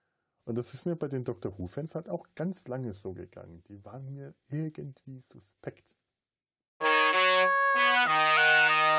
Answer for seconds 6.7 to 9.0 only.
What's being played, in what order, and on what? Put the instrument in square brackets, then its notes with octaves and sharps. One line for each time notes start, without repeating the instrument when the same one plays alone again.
[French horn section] D#3 [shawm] C#5
[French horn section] F#3 [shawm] C#5
[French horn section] B3
[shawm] F#5
[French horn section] D#3 [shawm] D#5
[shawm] F#5
D#5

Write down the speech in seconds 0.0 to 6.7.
Und das ist mir bei den Doctor Who-Fans halt auch ganz lange so gegangen. Die waren mir irgendwie suspekt.